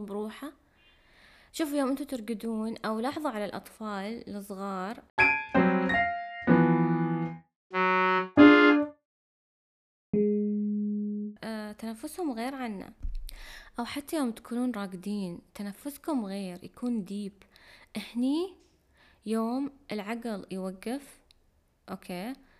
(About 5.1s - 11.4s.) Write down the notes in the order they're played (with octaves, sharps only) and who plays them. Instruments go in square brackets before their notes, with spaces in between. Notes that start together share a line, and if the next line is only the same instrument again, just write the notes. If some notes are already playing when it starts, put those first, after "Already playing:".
[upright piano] A5 G#6 D7 D#7
F#3 G3 C4 C5
F5 A#6
E3 F3 B3
[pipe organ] F#3
[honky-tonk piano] D4 [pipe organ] F4 G#4
[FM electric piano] G#3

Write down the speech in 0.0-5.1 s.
بروحه؟ شوفوا يوم أنتم ترقدون أو لاحظوا على الأطفال الصغار